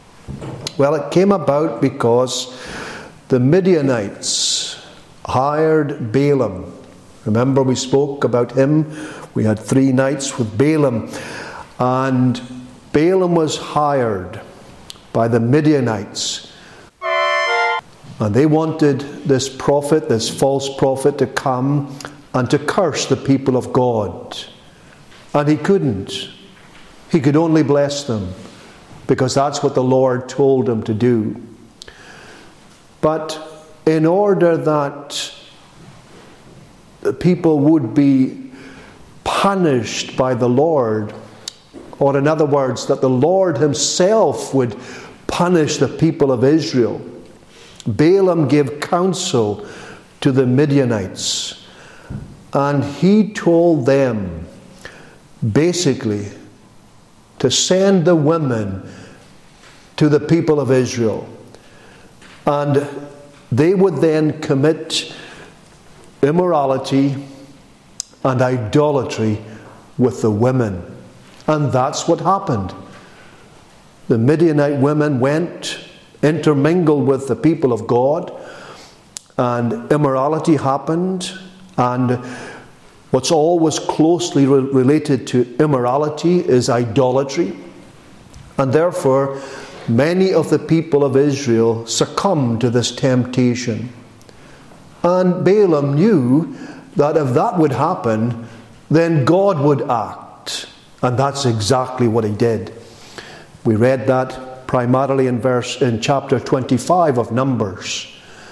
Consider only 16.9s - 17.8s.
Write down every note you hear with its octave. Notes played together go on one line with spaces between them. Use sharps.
F#4 D5 E5 C6
A#4 F5 A5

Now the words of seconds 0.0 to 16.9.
Well, it came about because the Midianites hired Balaam Remember, we spoke about him. We had three nights with Balaam. And Balaam was hired by the Midianites.